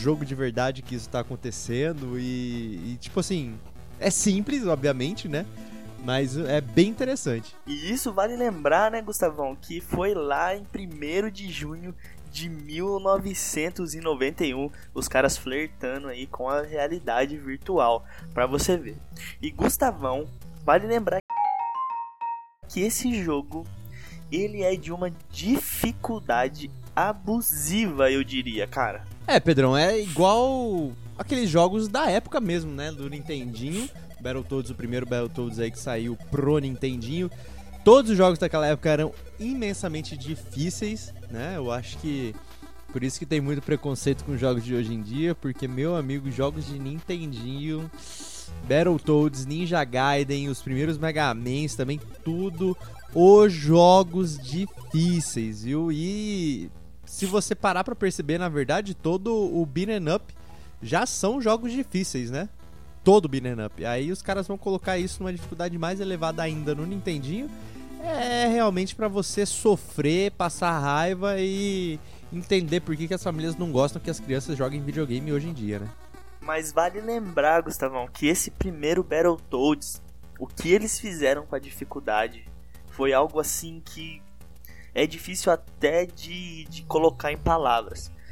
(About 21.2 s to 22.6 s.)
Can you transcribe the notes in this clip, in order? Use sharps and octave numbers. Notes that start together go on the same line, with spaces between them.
A#5
G#5
G5
A#5
C6
A#5
A#5